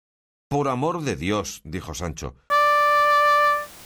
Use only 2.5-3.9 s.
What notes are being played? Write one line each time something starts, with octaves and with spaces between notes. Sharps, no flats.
D5